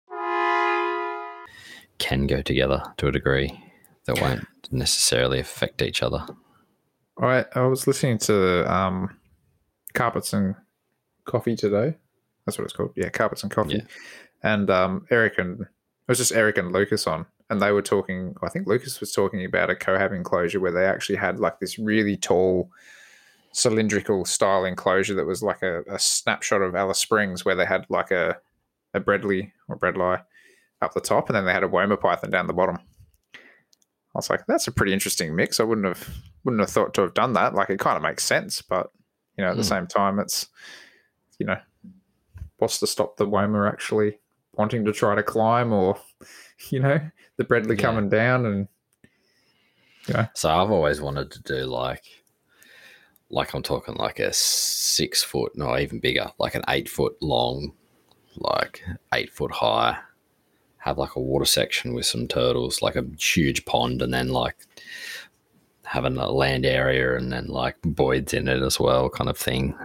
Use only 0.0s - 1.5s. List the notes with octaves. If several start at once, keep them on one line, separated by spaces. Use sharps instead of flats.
F4 G#4 B5